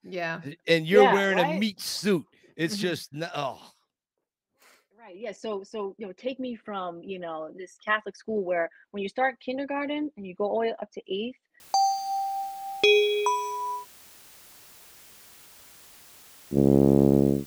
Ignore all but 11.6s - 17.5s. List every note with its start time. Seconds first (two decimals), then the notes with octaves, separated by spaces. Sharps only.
11.74 G5
12.84 G#4
13.26 B5
16.53 C#2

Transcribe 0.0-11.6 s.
Yeah. And you're Yeah, wearing a meat suit. It's Mhm. just no. Oh, Right. Yeah. So, so you know, take me from you know this Catholic school where when you start kindergarten and you go all the way up to eighth,